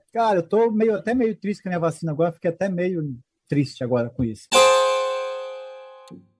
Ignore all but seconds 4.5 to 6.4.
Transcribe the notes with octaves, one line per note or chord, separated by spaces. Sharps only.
G#4 C5 F#5 G5 A5